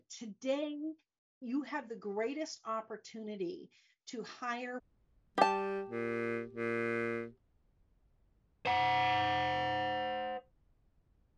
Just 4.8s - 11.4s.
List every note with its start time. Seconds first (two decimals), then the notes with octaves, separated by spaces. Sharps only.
5.38 G3 G4 A5
5.89 A#2
6.53 A#2
8.66 C5 F#5